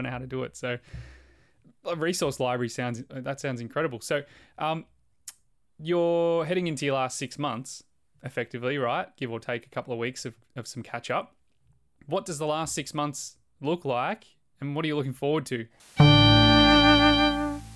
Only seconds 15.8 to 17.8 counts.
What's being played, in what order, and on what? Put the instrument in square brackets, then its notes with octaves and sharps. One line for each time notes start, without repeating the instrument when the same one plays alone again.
[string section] A1 [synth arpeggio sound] D3 [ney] D4 [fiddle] G5